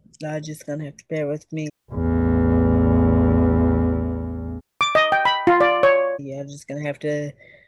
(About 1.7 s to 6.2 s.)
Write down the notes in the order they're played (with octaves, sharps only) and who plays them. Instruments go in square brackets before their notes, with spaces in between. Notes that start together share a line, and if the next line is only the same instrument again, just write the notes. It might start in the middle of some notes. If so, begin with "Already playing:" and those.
[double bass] A1 E2
[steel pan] D6
D#5
G5
B5
F4
D5
C#5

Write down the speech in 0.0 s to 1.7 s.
y'all just gonna have to bear with me.